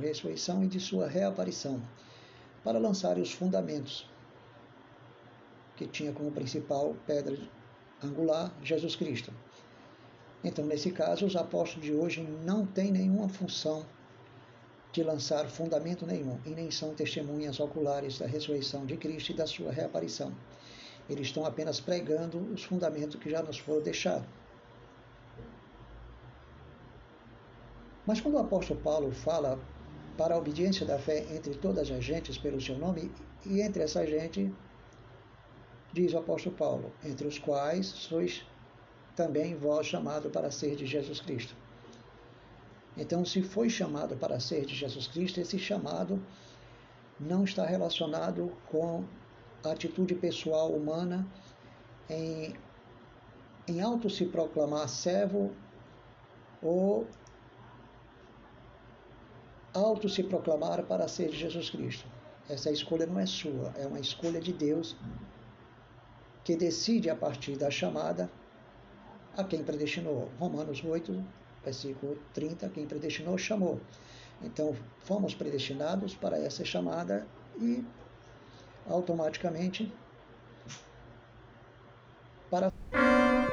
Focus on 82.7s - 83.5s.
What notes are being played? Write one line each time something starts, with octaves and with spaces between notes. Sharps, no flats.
A#3 B3 C#4 D4 C5 D5